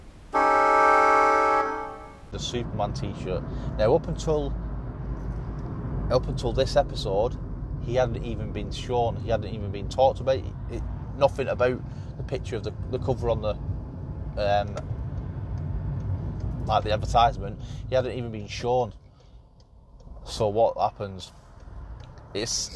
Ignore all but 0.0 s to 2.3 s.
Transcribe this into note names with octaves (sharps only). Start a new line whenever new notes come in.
C#4 D#4 G4 A4